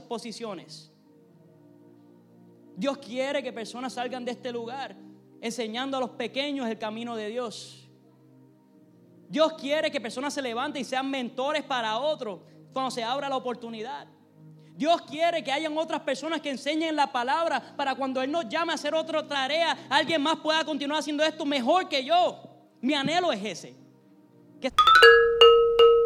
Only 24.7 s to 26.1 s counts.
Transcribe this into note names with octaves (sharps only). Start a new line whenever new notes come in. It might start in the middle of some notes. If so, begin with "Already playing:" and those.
D#6
E6
F#6
A#4 G#6
A#4
A#4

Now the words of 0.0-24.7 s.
posiciones. Dios quiere que personas salgan de este lugar enseñando a los pequeños el camino de Dios. Dios quiere que personas se levanten y sean mentores para otros cuando se abra la oportunidad. Dios quiere que hayan otras personas que enseñen la palabra para cuando Él nos llame a hacer otra tarea, alguien más pueda continuar haciendo esto mejor que yo. Mi anhelo es ese. Que